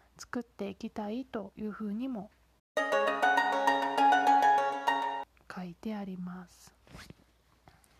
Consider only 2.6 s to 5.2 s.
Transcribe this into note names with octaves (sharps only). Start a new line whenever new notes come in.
C#4 D#5
G#3 C#5
C#3 D#5
C#3 F#5
G#3 A#5
C#4
C#3 A#5
C#3
C#4 G#5
C#3 F#5
C#4 G#5
C#3 G#5
C#4
C#4
C#3 A#5
C#3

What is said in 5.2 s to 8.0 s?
書いてあります。